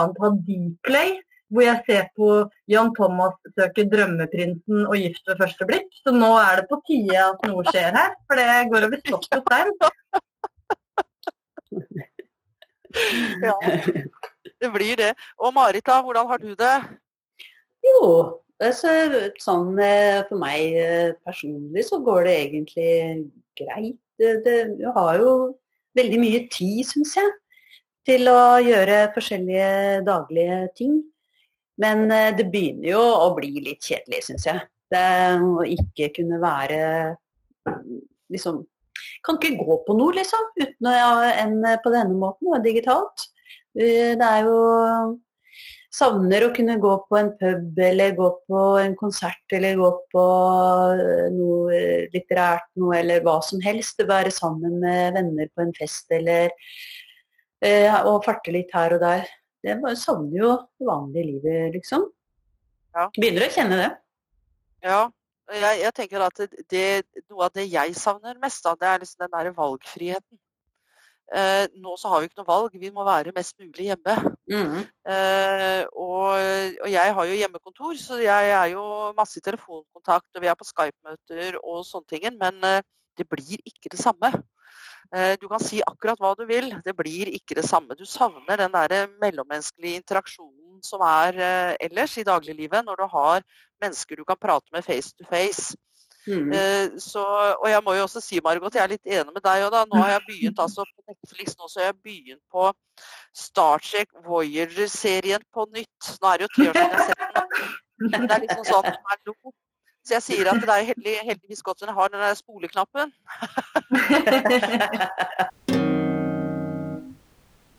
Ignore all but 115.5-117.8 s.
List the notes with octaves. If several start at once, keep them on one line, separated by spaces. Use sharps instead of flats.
F#2 D#3 C4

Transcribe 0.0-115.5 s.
ha Dplay, hvor jeg ser på Jan Thomas søker drømmeprinsen og gift ved første blikk. Så nå er det på tide at noe skjer her, for det går over stokk og stein. Ja, det blir det. Og Marita, hvordan har du det? Jo, altså, sånn eh, for meg eh, personlig så går det egentlig greit. Det, jeg har jo veldig mye tid, syns jeg, til å gjøre forskjellige daglige ting. Men eh, det begynner jo å bli litt kjedelig, syns jeg. Det å ikke kunne være liksom Kan ikke gå på noe, liksom, uten å, enn på denne måten, og digitalt. Det er jo savner å kunne gå på en pub eller gå på en konsert eller gå på eh, noe litterært noe eller hva som helst. Være sammen med venner på en fest eller eh, og farte litt her og der. Det savner jo det vanlige livet, liksom. Ja. Begynner å kjenne det. Ja, jeg, jeg tenker at det, noe av det jeg savner mest, da, det er liksom den der valgfriheten. Eh, nå så har vi ikke noe valg, vi må være mest mulig hjemme. Mm. Eh, og, og, jeg har jo hjemmekontor, så jeg er jo masse i telefonkontakt, og vi er på Skype-møter og sånne ting. Men eh, det blir ikke det samme. Eh, du kan si akkurat hva du vil, det blir ikke det samme. Du savner den der mellommenneskelige interaksjonen som er eh, ellers i dagliglivet, når du har mennesker du kan prate med face to face. Mm. Eh, så, og jeg må jo også si, Margot, jeg er litt enig med deg. òg, da. Nå har jeg begynt altså på Netflix nå, så jeg begynt på Star Trek Voyager-serien på nytt. Nå er det jo tre år siden jeg har sett den. Det er liksom sånn hallo. Så jeg sier at det er heldig, heldigvis godt at jeg har den der spoleknappen.